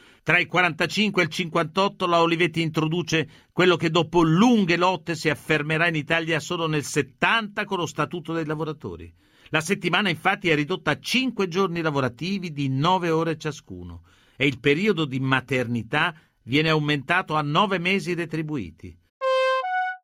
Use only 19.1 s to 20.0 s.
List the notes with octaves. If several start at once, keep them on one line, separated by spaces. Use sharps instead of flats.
C5
F#5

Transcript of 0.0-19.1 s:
Tra il 45 e il 58 la Olivetti introduce quello che dopo lunghe lotte si affermerà in Italia solo nel 70 con lo Statuto dei lavoratori. La settimana infatti è ridotta a cinque giorni lavorativi di nove ore ciascuno e il periodo di maternità viene aumentato a nove mesi retribuiti.